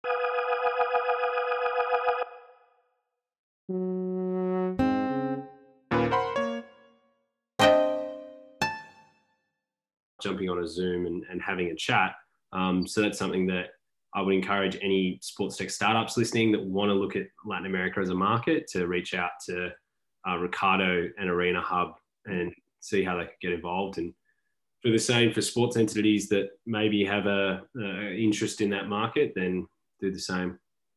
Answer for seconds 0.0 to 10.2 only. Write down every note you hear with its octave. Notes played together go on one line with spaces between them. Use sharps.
B4 F5 F#5 G#5 D#6
F#3
G#2 C4
C#3
D#2 A#2 C#4 F4 B4
A#4 C5 F#5 B5 C6
A#3 C#5
C4 D4 D#5 E5 G5
A5